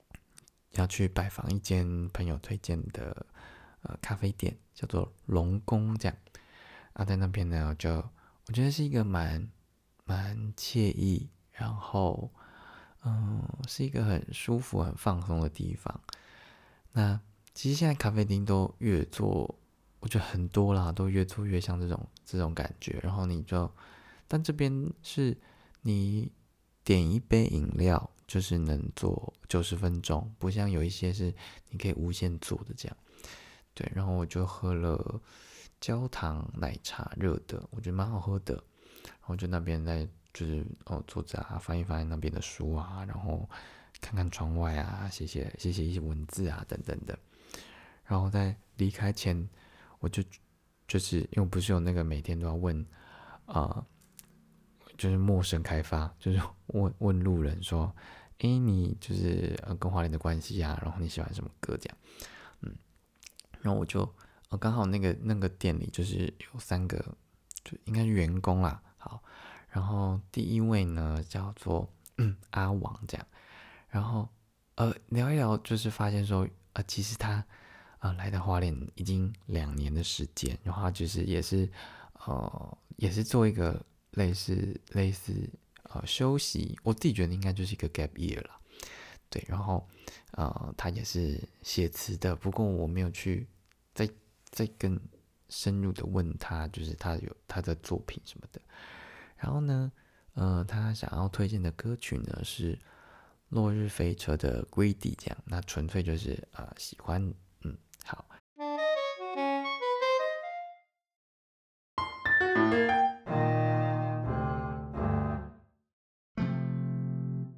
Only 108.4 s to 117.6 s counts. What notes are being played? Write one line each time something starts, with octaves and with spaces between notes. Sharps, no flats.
D4
D#5
C#5
F#4
C#4
C#6
B4
C5
D#5
F5
C6
A6
F#4
A2
A#3
G5
A#2 D#3
D2 C3
D2 G2
C3 F3 A3